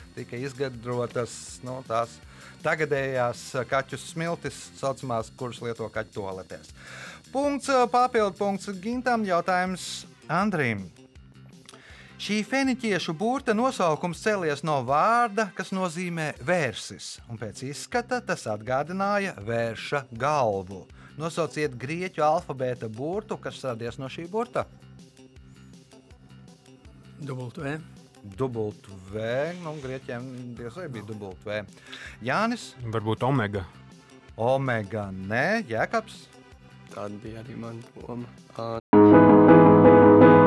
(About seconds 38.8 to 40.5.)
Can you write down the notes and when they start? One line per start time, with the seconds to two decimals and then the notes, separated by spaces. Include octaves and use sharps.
38.93 G#2
39.11 E3 B3 G#4 B4
39.29 G#2
39.48 E3 B3 G#4 B4
39.66 G#2
39.84 E3 B3 G#4 B4
40.03 G#2
40.21 E3 B3 G#4 B4